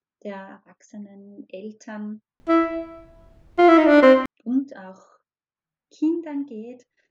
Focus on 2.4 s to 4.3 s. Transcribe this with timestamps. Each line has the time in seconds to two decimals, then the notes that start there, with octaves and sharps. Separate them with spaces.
2.49 E4
3.58 F4
3.68 E4
3.78 D#4
3.87 D4
4.02 C4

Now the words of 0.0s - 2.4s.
der erwachsenen Eltern